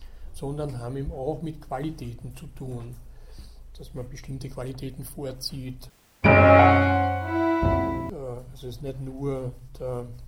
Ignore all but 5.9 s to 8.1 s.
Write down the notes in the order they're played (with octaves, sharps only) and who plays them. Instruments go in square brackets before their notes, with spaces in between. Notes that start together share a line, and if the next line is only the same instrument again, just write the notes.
[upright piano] B1 D7 [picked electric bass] F#2 G#3 [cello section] C#4 C5
[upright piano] F#5
[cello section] E4
[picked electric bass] B1 F2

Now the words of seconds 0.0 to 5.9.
sondern haben eben auch mit Qualitäten zu tun. Dass man bestimmte Qualitäten vorzieht.